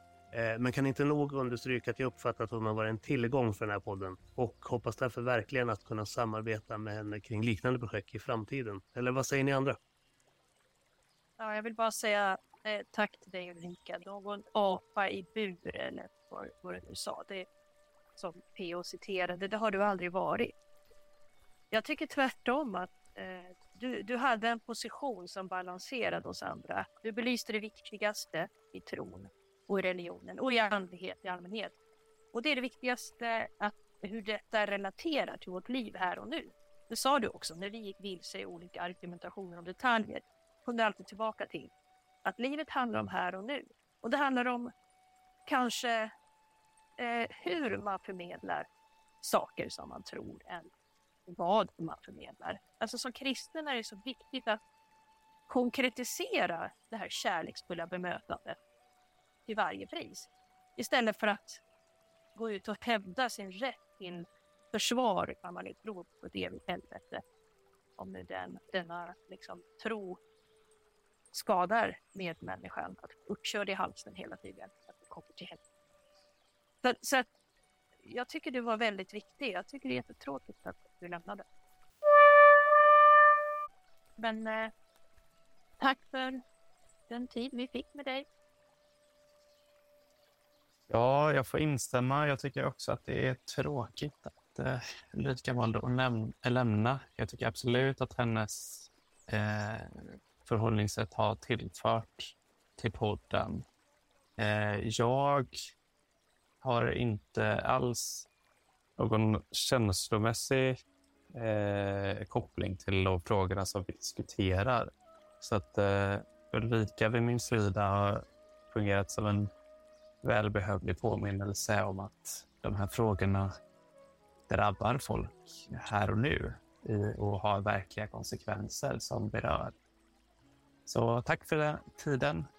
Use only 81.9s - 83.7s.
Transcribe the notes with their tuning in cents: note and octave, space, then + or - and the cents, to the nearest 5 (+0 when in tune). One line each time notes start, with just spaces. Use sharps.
D5 -10
D5 +20